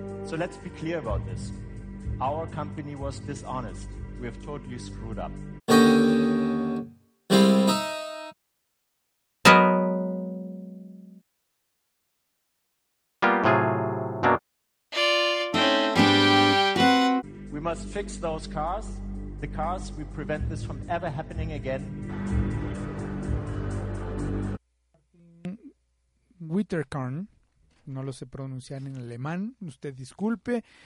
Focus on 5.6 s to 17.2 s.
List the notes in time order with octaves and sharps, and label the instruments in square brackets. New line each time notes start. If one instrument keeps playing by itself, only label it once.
[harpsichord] D#2 D3 C#4 D#5 G5
C2 G3 G#3 C4 E4 F5
D#4 E5 D#6
[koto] F#3 G#3 B3 A#4 B4
[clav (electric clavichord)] G3 A#3 B3 F4 G4
A2 C3 F#3 F4 G#4
F#2 B2 F#3 A#3 D4
[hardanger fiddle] F4 D5
[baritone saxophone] A3 [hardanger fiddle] C4 C#4 [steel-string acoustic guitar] D#4
[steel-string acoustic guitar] G#2 B3 D4 [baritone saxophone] G3 [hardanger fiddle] G4 G5
[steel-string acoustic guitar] C4 F#4 [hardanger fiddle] B4 F#5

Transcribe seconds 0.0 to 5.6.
So let's be clear about this. Our company was dishonest. We have totally screwed up.